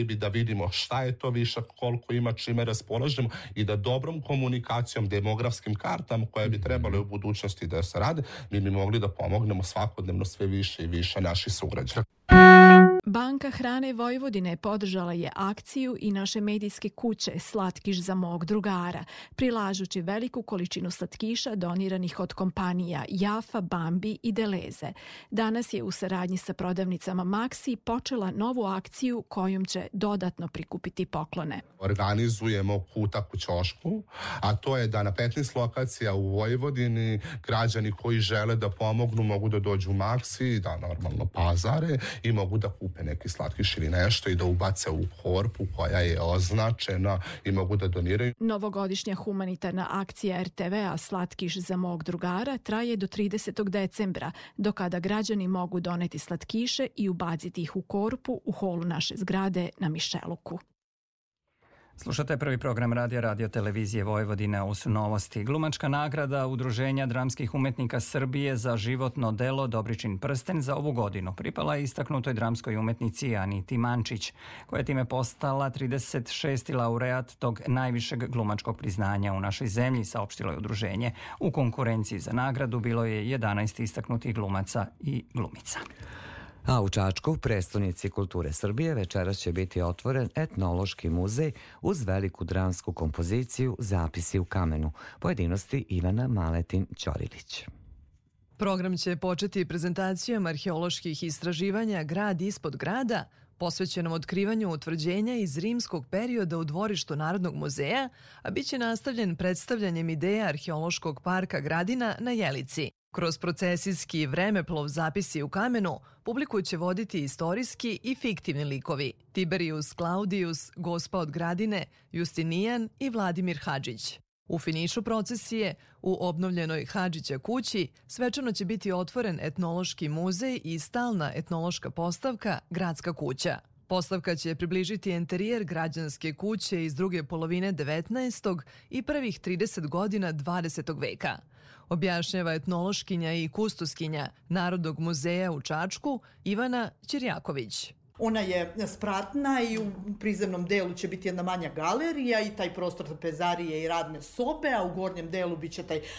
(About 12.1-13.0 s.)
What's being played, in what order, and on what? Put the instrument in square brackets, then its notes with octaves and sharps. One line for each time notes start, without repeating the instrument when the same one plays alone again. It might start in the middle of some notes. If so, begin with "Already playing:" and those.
[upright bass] F#3 [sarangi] F#4